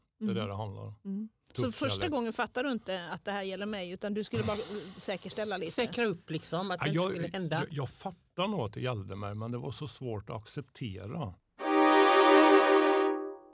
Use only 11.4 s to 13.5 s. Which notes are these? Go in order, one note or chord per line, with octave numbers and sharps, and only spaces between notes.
D#4 F4 G4 B4 C#5 D#5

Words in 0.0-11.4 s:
Det är det det handlar om. Så Tuff första kärlek. gången fattade du inte att det här gäller mig utan du skulle bara säkerställa lite? Säkra upp liksom att det Ja, jag, skulle hända. jag, jag fattar nog att det gällde mig men det var så svårt att acceptera.